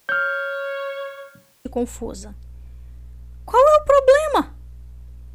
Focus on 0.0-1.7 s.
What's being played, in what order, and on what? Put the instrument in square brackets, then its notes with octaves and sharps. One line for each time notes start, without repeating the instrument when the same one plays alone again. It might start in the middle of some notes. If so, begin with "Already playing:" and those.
[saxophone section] C#5 [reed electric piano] F6 G6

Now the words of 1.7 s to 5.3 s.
e confusa. Qual é o problema?